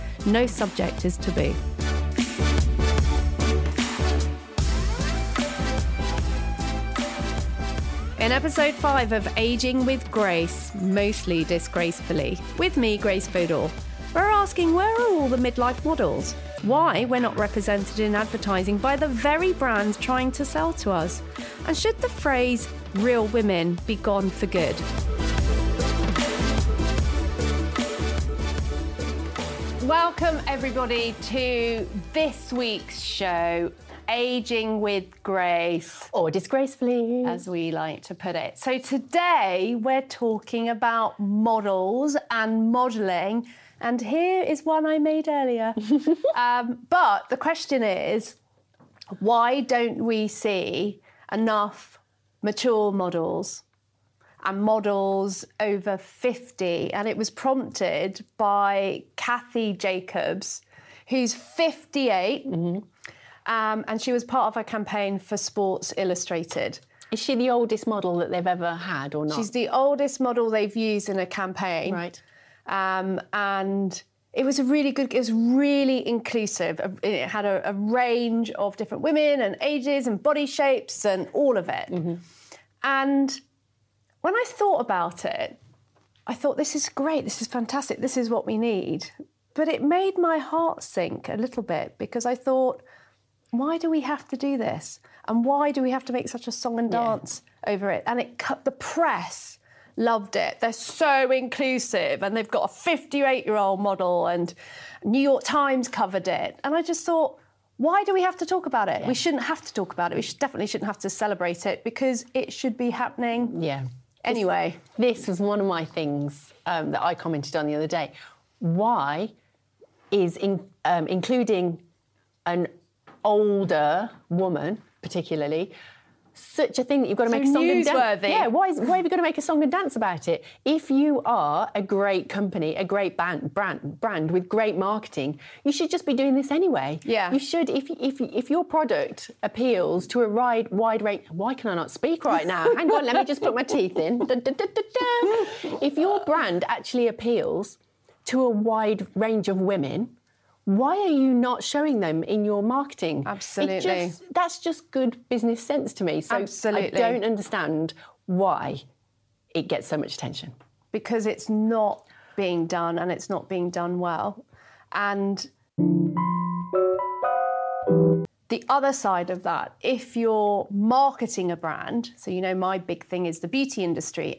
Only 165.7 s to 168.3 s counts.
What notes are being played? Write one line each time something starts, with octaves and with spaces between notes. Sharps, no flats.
D3 F3 D4 E4
F3 B5 C6
F#4 C#5 D5 E6
B5
C5 D5 F5 F#5 D#6 F#6
E3 F#3 D#4 G4 B4